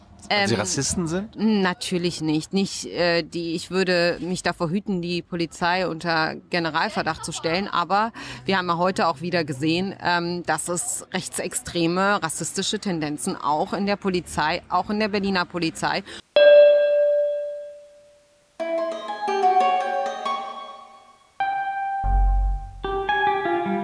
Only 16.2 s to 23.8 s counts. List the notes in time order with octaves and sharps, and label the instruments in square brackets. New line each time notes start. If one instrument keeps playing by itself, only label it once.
[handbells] D5
[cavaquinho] E4
C6
D#5
G#5
G4
F#4
C#5
G5
D#5
C#6
[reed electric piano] G5
[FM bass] F#1
[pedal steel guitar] G4
G#5
G4
F4
G3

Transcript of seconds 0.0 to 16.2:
Weil sie Ähm, Rassisten sind? Natürlich nicht. Nicht äh, die. Ich würde mich davor hüten, die Polizei unter Generalverdacht zu stellen. Aber wir haben ja heute auch wieder gesehen, ähm, dass es rechtsextreme, rassistische Tendenzen auch in der Polizei, auch in der Berliner Polizei